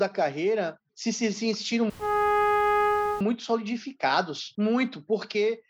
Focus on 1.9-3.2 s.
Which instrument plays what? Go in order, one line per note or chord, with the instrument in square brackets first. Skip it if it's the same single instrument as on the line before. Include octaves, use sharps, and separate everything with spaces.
[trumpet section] G#4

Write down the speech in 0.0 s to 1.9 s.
da carreira, se, se sentiram